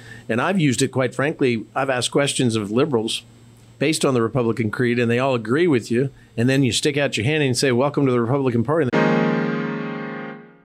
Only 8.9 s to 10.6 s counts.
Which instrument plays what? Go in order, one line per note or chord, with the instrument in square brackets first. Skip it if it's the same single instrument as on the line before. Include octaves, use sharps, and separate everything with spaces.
[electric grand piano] D#3 F3 G#3 A#3 C#4 D#4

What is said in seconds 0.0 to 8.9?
And I've used it quite frankly. I've asked questions of liberals based on the Republican creed, and they all agree with you. And then you stick out your hand and say, "Welcome to the Republican Party," and